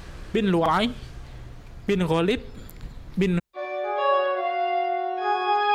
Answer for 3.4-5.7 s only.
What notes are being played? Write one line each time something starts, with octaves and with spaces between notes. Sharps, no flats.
F#4 D5
G#4
C#5
F#4
F#4 F5
G#4 G#5
F#4
G#4